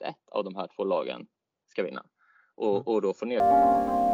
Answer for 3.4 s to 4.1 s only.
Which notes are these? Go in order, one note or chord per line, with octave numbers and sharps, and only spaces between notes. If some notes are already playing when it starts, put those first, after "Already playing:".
Already playing: G2 A#3 F4
C#4
C4
A#3
C4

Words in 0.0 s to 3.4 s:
ett av de här två lagen ska vinna. Och, och då få ner